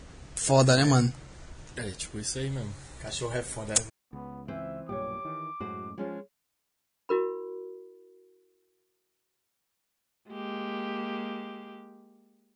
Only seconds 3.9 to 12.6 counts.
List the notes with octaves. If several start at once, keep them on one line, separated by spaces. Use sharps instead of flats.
C#2 B3
E3 C4 C5 E5
B1 G2 A#2 G4 C#5 D6
D#3 E3
F#2 A2 G#3 F#4 C5
F3 G#3 C#4 F4
E4 F#4 A#4 B5
G#3 A#3 G4